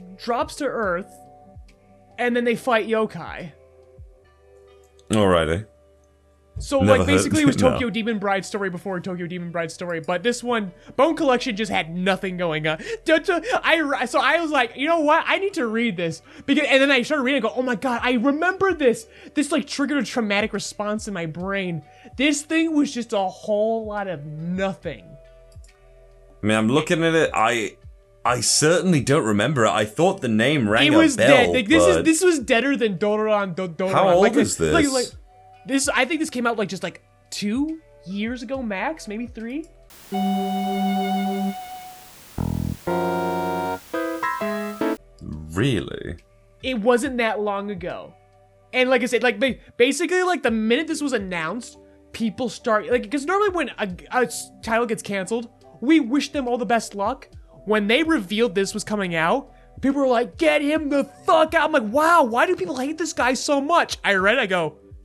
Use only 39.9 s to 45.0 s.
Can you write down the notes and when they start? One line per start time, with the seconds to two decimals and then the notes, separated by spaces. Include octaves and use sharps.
40.12 G3 F#5
42.38 E1
42.87 F#2 F3 A#4
43.94 E4 B4 C5 D#6 G6
44.23 B5 C6 E6 G#6 A#6
44.40 G#3 E5 C6
44.81 A#3 C#4 D#4 E4 A4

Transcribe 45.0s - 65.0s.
really. it wasn't that long ago. And like I said, like basically, like the minute this was announced, people start like because normally when a title gets canceled, we wish them all the best luck. When they revealed this was coming out, people were like, "Get him the fuck out!" I'm like, "Wow, why do people hate this guy so much?" I read, I go,